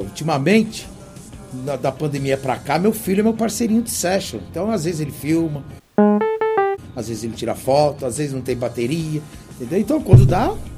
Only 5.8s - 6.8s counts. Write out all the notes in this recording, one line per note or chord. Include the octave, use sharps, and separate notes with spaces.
G#3
A4
A4
G4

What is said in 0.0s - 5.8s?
Ultimamente, na- da pandemia pra cá, meu filho é meu parceirinho de session. Então, às vezes ele filma,